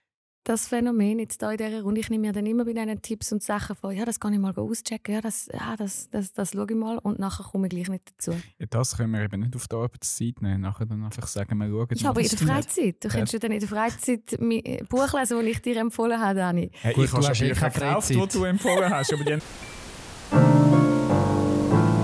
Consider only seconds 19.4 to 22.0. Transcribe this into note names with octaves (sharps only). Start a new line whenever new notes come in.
D7
C3 D#3 A3 A#3 D4
F4 C#5
G1
A2 E3 A3 F4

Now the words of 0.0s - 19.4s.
das Phänomen jetzt da in dieser Runde? Ich nehme mir dann immer bei diesen Tipps und Sachen vor, ja, das kann ich mal auschecken, ja, das, ja, das, das, das schaue ich mal und nachher komme ich gleich nicht dazu. Ja, das können wir eben nicht auf die Arbeitszeit nehmen. Nachher dann einfach sagen, wir schauen Ja, aber in der Freizeit. Du könntest ja dann in der Freizeit mein Buch lesen, das ich dir empfohlen habe, Dani. Hey, Gut, ich du habe schon Bücher gekauft, die du empfohlen hast, aber die haben